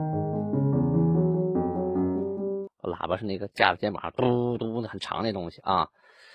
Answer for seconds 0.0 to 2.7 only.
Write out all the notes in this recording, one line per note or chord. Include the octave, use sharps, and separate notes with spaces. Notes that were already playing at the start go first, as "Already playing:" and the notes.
Already playing: D#3
G#2
G#3
C#3
E2
E3
F#3
F#3
F2
F#3
F#2
G3
G3